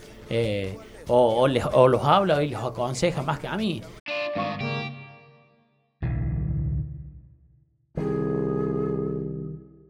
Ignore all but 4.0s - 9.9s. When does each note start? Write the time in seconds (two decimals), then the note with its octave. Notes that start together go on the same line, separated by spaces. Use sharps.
4.08 D4 F4 D5
4.35 G#1 G2 D#3 F5 C#6
4.60 C#3 A#3 G4
6.02 D1 B1 D3 E3
7.97 C2 D#3 G3 G#4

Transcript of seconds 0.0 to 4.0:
Eh, o, o les- o los habla y los aconseja más que a mí.